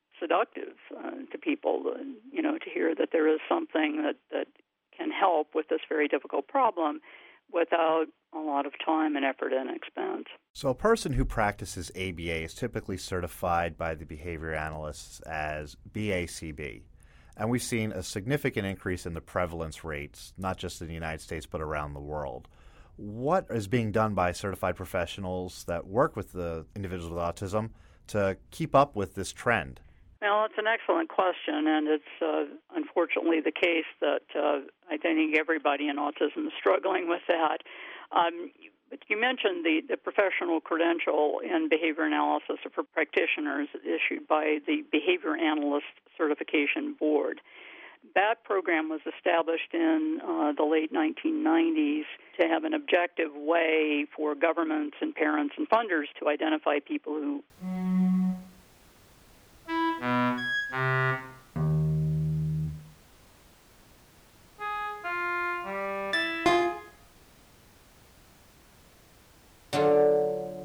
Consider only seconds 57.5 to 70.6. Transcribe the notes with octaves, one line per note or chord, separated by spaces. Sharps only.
F#3
E4
B2
G#6
C3
D#2
G#4
F4
G3
E4 A6
F4 G#4
D3 F#3 D4 F4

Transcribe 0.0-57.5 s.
seductive uh, to people, you know, to hear that there is something that, that can help with this very difficult problem without a lot of time and effort and expense. So, a person who practices ABA is typically certified by the behavior analysts as BACB. And we've seen a significant increase in the prevalence rates, not just in the United States, but around the world. What is being done by certified professionals that work with the individuals with autism to keep up with this trend? Well, it's an excellent question, and it's uh, unfortunately the case that uh, I think everybody in autism is struggling with that. Um, you mentioned the, the professional credential in behavior analysis for practitioners issued by the Behavior Analyst Certification Board. That program was established in uh, the late 1990s to have an objective way for governments and parents and funders to identify people who